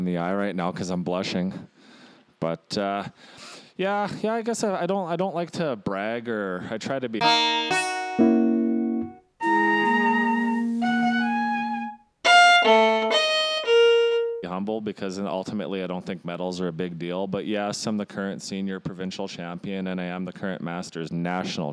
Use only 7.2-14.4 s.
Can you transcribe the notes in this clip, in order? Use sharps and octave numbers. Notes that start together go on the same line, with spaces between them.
A#3 D#4
F#4
A#3 C#4 E4
G#3 E4 A#5
A#3
F#5
G#5
F5
A3
D#5
A#4